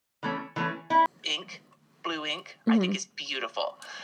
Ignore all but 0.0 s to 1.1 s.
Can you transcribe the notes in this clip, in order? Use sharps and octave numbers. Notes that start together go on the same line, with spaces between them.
E3 A3 C#4
E3 A3 C#4
E4